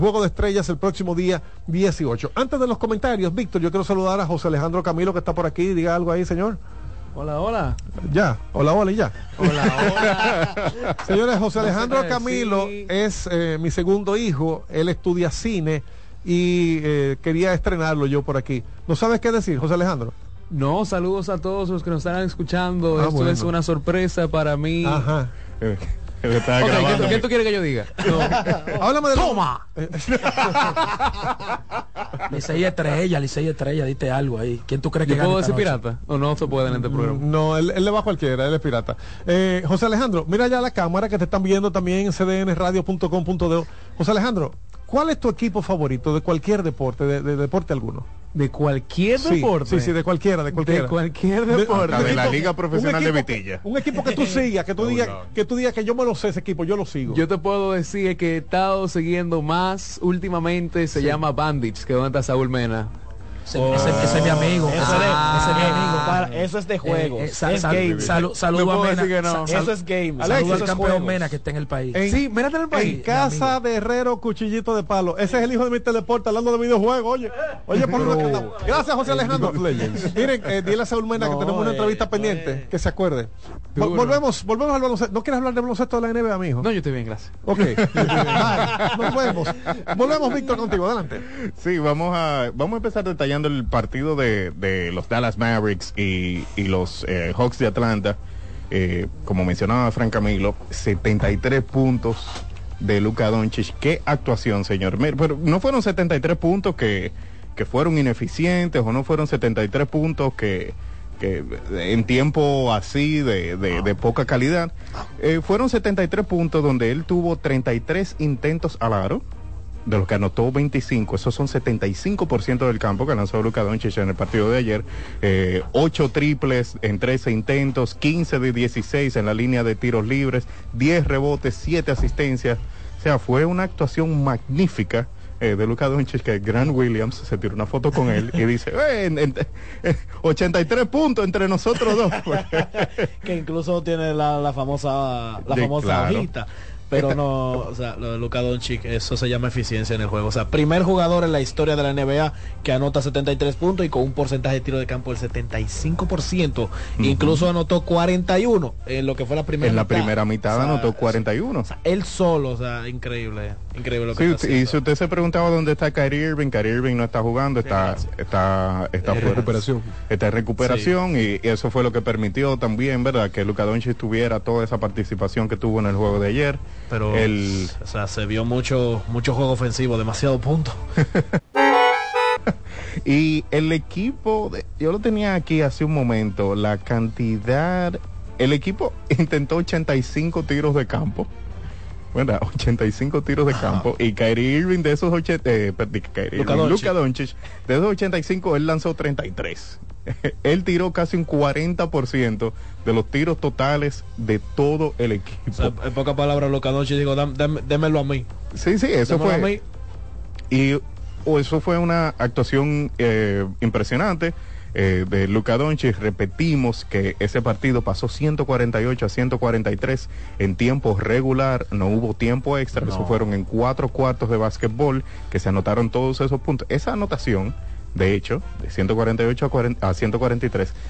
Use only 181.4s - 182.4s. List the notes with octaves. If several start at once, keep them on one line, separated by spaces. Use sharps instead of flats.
C#4 G#4 A4 C5 G5 A#5
A4 B4 F#5 C#6
G5 G#5
A4 B4 D#6 E6